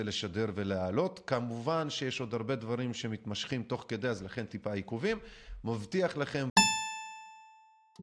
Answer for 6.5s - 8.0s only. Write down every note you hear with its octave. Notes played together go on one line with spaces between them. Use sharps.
A5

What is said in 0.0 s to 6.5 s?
לשדר ולהעלות. כמובן שיש עוד הרבה דברים שמתמשכים תוך כדי, אז לכן טיפה עיכובים. מבטיח לכם